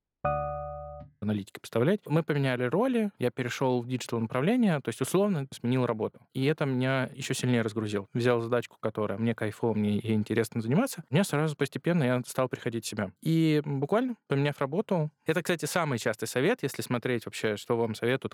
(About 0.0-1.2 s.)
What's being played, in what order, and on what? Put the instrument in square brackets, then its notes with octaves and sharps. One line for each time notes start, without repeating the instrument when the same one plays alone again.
[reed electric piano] D2 D5 F#5 D#6